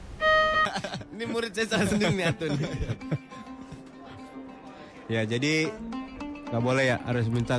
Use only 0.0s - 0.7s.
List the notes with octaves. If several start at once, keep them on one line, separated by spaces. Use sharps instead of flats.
D#5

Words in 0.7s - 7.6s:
Ini murid saya salah sendiri nih Atun. Ya, jadi nggak boleh ya harus minta